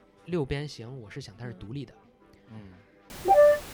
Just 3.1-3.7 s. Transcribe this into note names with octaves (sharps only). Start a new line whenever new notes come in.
F#4
G5
D5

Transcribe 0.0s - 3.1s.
六边形，我是想它是独立的，嗯